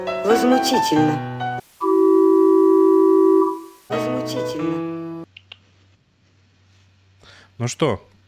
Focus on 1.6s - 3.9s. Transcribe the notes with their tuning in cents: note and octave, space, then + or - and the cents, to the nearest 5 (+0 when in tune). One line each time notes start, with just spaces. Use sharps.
E4 +0 G4 -45